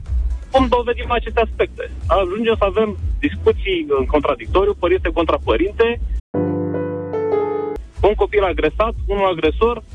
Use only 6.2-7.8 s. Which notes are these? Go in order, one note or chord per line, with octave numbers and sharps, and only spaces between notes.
G2 D3 F3 B4
B4
A4
G#4
A4